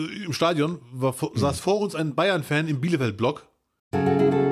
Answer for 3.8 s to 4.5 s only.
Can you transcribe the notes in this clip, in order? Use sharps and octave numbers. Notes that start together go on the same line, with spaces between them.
C#3 F#3 F#4 A4
F#4 A4
E4 G#4
F#4 A4